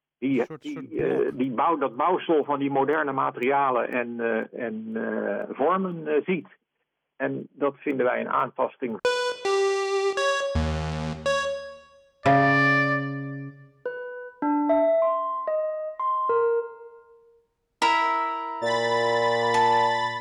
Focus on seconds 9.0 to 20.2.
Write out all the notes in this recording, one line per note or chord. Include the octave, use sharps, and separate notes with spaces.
B4
G4
C#5
D#2
C#5
C#3 D5
B4
D4
E5
C6
D#5
C6
A#4
E4 A#4 E5
A#2 B5 A6
A5